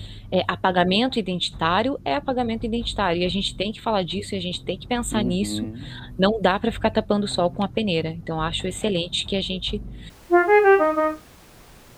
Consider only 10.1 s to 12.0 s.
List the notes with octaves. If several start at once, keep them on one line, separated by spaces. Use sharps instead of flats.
F4
G#4
G4
D#4
D#4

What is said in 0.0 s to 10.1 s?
é, apagamento identitário é apagamento identitário e a gente tem que falar disso e a gente tem que pensar uhum. nisso. Não dá para ficar tapando o sol com a peneira. Então acho excelente que a gente